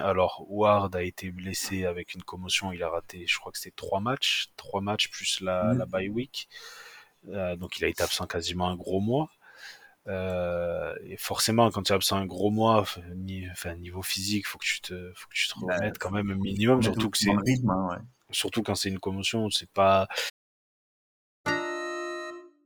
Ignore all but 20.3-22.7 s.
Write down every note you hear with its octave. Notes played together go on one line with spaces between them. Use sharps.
D4 F4 D#5 A#5 E6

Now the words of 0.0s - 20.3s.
Alors Ward a été blessé avec une commotion, il a raté, je crois que c'est trois matchs, trois matchs plus la, la bye week. Euh, donc il a été absent quasiment un gros mois. Euh, et forcément, quand tu es absent un gros mois, enfin niveau physique, faut que tu te, faut que tu te bah, remettes quand même un minimum, surtout que c'est rythme, hein, ouais surtout quand c'est une commotion, c'est pas